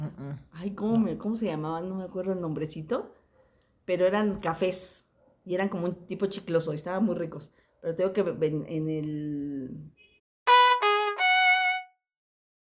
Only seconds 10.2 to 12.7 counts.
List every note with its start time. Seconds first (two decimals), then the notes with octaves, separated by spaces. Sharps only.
10.47 B4
10.83 G#4
11.19 F#5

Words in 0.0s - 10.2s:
Ay, ¿cómo, me, ¿cómo se llamaban? No me acuerdo el nombrecito. Pero eran cafés. Y eran como un tipo chicloso. Y estaban muy ricos. Pero tengo que ven- en el...